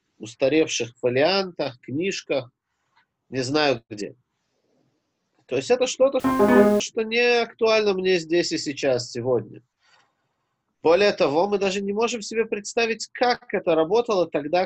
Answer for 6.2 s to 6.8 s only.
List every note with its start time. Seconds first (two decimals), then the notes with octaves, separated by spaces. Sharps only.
6.24 C4
6.39 G#3
6.48 B3
6.56 G#3